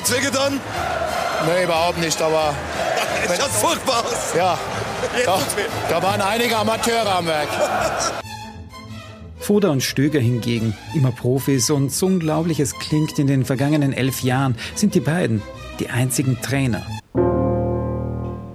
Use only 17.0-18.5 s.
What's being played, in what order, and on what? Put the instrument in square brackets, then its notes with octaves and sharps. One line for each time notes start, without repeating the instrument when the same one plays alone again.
[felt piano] D#1 F3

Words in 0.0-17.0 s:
Hat's wehgetan? Nee, überhaupt nicht, aber... Es schaut furchtbar aus. Ja, da, da waren einige Amateure am Werk. Foda und Stöger hingegen, immer Profis und so unglaublich es klingt, in den vergangenen elf Jahren sind die beiden die einzigen Trainer,